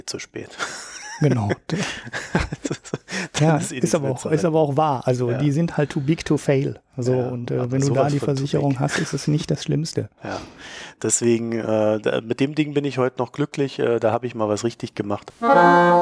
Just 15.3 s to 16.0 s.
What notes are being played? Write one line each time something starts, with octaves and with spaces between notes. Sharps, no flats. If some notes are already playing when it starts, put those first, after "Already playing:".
A#3
C#4
F3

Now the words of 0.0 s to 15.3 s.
zu spät. Genau. ja, ist, ist aber auch, ist aber auch wahr. Also ja. die sind halt too big to fail. So ja, und äh, wenn du da die Versicherung hast, ist es nicht das Schlimmste. Ja, deswegen äh, mit dem Ding bin ich heute noch glücklich. Äh, da habe ich mal was richtig gemacht